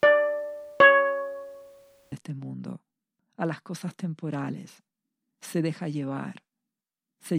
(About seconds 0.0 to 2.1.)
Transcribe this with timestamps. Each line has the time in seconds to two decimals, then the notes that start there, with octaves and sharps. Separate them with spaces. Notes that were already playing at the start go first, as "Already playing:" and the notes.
0.03 D5
0.80 C#5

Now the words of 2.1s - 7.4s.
este mundo, a las cosas temporales. Se deja llevar. Se